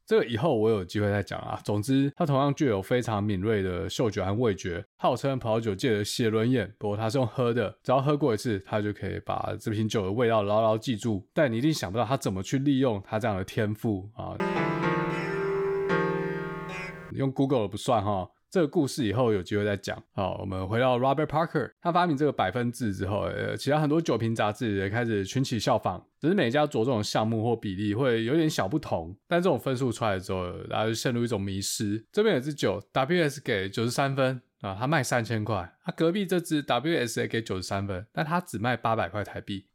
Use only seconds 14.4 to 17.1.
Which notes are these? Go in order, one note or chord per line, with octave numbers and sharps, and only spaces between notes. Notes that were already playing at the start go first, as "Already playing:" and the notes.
Already playing: F3 G3 G#3
D3 E3
D#3 F3
G3
D#3 F3
F#3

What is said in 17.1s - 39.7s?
用 Google 不算哈，这个故事以后有机会再讲。好，我们回到 Robert Parker，他发明这个百分制之后，呃，其他很多酒瓶杂志也开始群起效仿，只是每家着重的项目或比例会有点小不同。但这种分数出来之后，大家就陷入一种迷失。这边有支酒，WS 给九十三分啊，他卖三千块。他隔壁这支 WS 也给九十三分，但他只卖八百块台币。